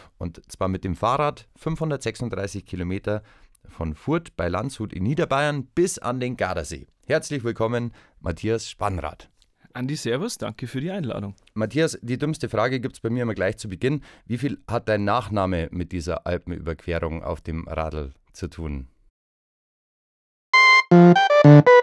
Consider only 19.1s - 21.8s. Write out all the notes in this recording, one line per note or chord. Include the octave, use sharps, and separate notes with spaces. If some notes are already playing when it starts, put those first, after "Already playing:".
C6
F3
G5
D5
D3
B4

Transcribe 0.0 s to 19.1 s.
Und zwar mit dem Fahrrad 536 Kilometer von Furt bei Landshut in Niederbayern bis an den Gardasee. Herzlich willkommen, Matthias Spannrad. Andi, Servus, danke für die Einladung. Matthias, die dümmste Frage gibt es bei mir immer gleich zu Beginn. Wie viel hat dein Nachname mit dieser Alpenüberquerung auf dem Radl zu tun?